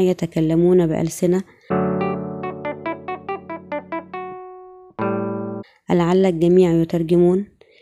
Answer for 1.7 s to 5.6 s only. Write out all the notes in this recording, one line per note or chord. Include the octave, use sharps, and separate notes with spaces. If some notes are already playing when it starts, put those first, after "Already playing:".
Already playing: F#2 D3 F#3 A3
G4
F#4
D4
E4
F#4
G4
E4
D4
E4
F#4
A2 G3